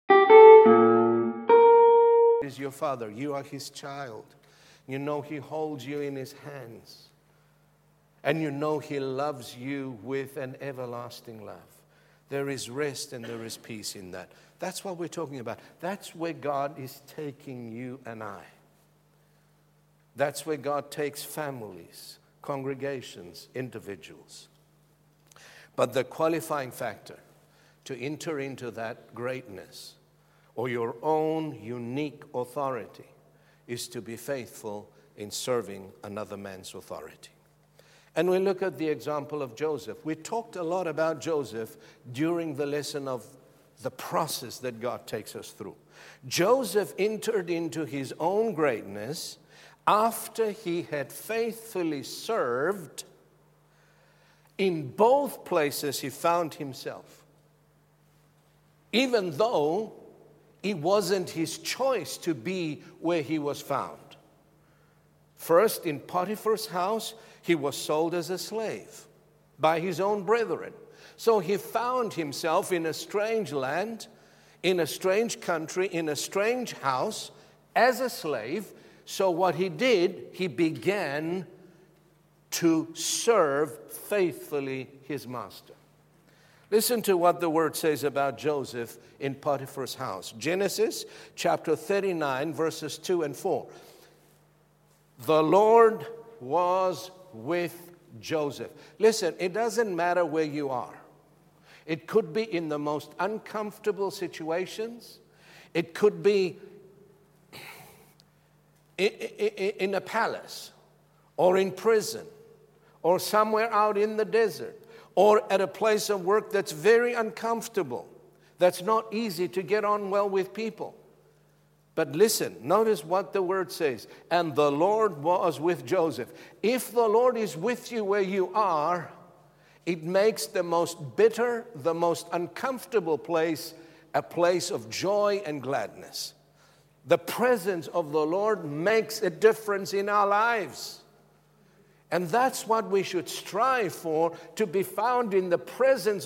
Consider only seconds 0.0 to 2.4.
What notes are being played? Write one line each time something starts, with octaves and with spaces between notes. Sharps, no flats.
G4
A4
A#2
A#4